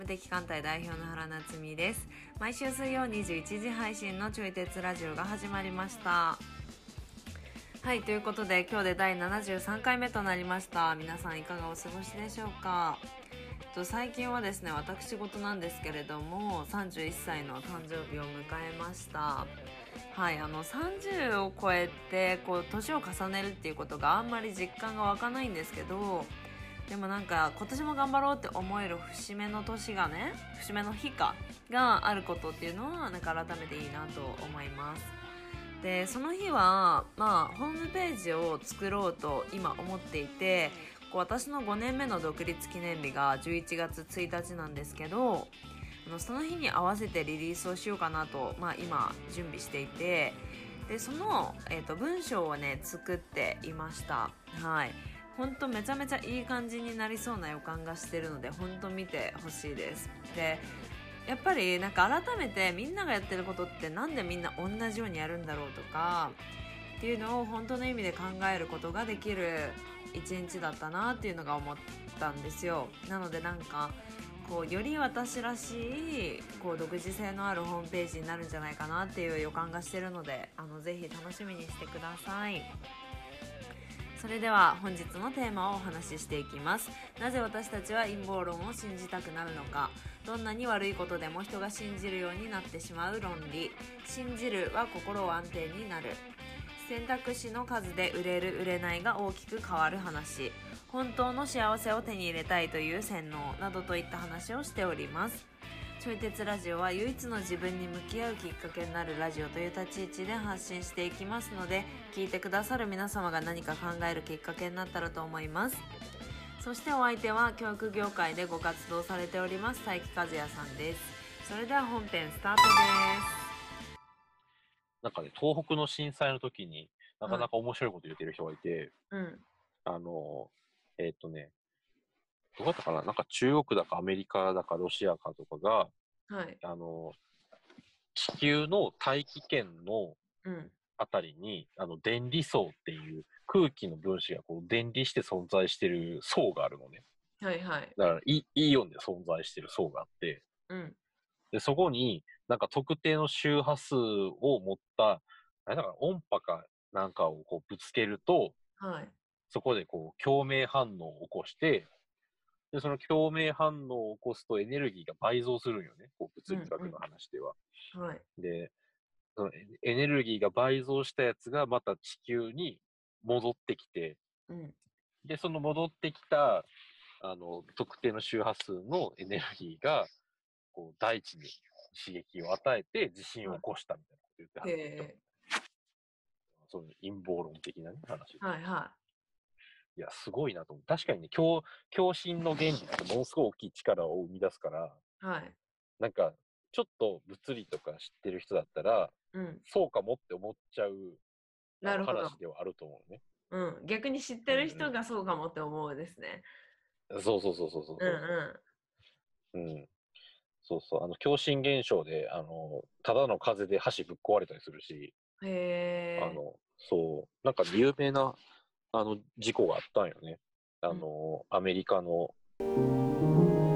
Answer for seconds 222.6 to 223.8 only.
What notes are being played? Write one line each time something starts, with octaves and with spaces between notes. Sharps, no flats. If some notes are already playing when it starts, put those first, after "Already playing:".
Already playing: G3 A#3 D4 G4
C3
D3
D#3
F3 C4 D#4 G#4
D#3